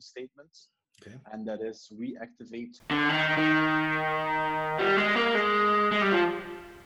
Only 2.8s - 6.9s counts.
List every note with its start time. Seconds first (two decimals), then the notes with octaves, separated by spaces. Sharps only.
2.91 D3
3.09 D#3
3.37 D#3
4.79 G3
4.97 G#3
5.16 A#3
5.36 G#3
5.92 G#3
6.01 G3
6.12 F3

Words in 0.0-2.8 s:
statement okay, and that is we activate